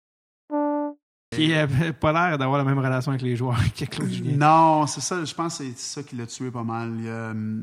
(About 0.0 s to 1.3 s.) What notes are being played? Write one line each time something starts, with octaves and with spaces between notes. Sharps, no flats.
D4